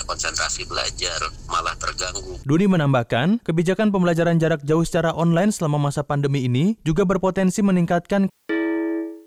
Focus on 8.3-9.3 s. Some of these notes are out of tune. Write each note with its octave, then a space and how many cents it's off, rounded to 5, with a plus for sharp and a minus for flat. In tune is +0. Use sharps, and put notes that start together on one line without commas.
E4 +0 G#4 +35 D5 -10